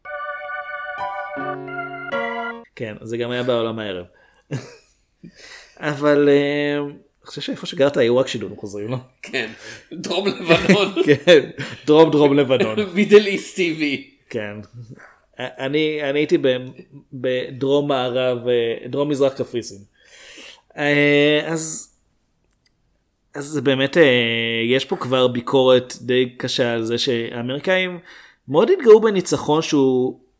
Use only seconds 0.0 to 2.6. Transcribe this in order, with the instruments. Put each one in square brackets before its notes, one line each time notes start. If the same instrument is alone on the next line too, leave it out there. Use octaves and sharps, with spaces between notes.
[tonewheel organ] D5 F#5
[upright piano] G5 B5
C#3 F#4
[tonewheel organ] F5
[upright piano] A#3 C#5 [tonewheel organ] F5 B5